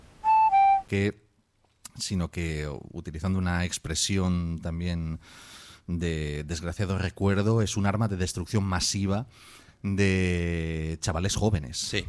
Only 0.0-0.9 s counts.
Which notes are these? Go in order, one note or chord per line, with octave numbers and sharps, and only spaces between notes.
A5
G5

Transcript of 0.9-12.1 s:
que, sino que utilizando una expresión también de desgraciado recuerdo, es un arma de destrucción masiva de chavales jóvenes.